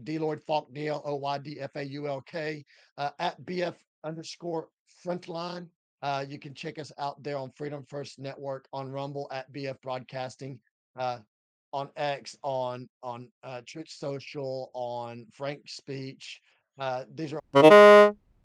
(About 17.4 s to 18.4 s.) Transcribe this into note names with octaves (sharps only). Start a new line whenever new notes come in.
C#3
D#3
G#3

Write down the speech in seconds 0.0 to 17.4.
Dloyd D L O Y D F A U L K, uh, at BF underscore frontline uh, you can check us out there on Freedom First Network, on Rumble at BF Broadcasting, uh, on X, on on uh, Truth Social, on Frank Speech. Uh, these are